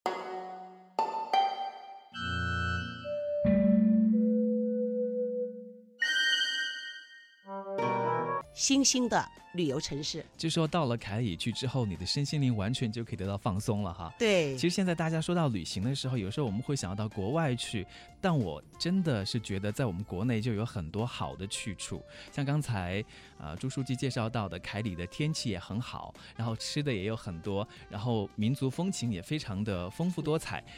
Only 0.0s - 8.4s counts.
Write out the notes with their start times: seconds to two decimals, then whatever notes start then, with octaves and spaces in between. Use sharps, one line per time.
0.06 F#3
0.99 A5
1.33 G5
2.14 F2 A#2 E6 F#6 G6
3.04 D5
3.45 G3 A3
4.12 B4
6.02 F#6 G6 A#6
7.45 G3
7.63 G3
7.78 B2 A#4
8.04 E3 E4
8.27 C#5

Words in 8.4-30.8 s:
新兴的。旅游城市，就说到了凯里去之后，你的身心灵完全就可以得到放松了哈。对，其实现在大家说到旅行的时候，有时候我们会想要到国外去，但我真的是觉得在我们国内就有很多好的去处，像刚才啊朱书记介绍到的，凯里的天气也很好，然后吃的也有很多，然后民族风情也非常的丰富多彩。